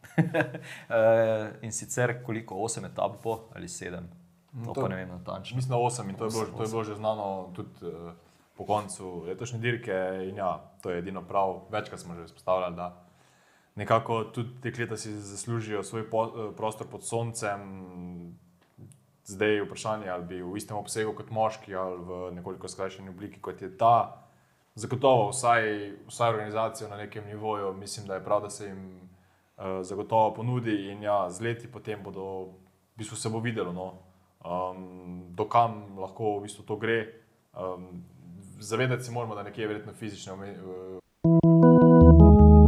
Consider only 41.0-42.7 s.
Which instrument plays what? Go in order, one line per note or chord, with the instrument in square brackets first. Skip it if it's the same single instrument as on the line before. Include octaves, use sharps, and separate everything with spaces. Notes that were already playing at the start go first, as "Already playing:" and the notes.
[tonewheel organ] E3
E3
B3
E3
D#2
G#3
D#2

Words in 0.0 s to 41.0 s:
uh, in sicer koliko, osem etap bo ali sedem, to, to- to pa ne vem natančno. Mislim, da 8 in to je, bilo, Osem, to je bilo že znano tudi uh, po koncu letošnje dirke. In ja, to je edino prav. Večkrat smo že izpostavljali, da nekako tudi dekleta si zaslužijo svoj po, eh, prostor pod soncem. Zdaj je vprašanje, ali bi v istem obsegu kot moški ali v nekoliko skrajšeni obliki kot je ta. Zagotovo vsaj, vsaj organizacijo na nekem nivoju, mislim, da je prav, da se jim uh, zagotovo ponudi in ja, z leti potem bodo, v bistvu se bo videlo, no, um, dokam lahko v bistvu to gre. Um, zavedati se moramo, da nekje verjetno fizične ome- eh,